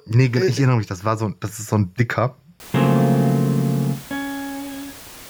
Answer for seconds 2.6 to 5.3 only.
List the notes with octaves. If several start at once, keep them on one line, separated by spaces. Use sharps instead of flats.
C#3 F3 F#3 A3 A#3 C4
C#4